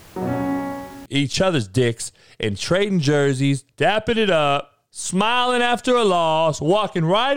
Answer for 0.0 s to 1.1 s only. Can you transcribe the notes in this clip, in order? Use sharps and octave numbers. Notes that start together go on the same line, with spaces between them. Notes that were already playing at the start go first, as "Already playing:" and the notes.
F#3
B2
C#4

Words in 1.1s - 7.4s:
each other's dicks and trading jerseys, dapping it up, smiling after a loss, walking right